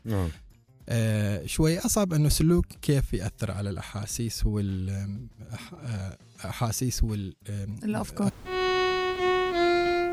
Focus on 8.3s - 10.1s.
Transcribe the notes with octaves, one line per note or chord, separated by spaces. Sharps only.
F#4
F#4
F4